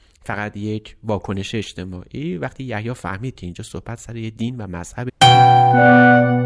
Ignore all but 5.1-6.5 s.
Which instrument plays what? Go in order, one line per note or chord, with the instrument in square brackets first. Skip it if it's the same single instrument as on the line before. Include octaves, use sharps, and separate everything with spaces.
[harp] B2 [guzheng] G5
[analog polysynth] B3 D5 [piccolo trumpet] F#5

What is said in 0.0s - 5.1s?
فقط یک واکنش اجتماعی؟ وقتی یحیی فهمید که اینجا صحبت سر یه دین و مذهب